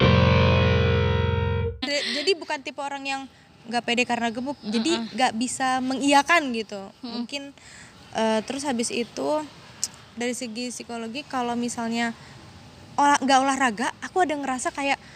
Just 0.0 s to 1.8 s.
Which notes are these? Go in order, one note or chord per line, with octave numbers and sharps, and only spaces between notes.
C2 F2 A2 A#4 C5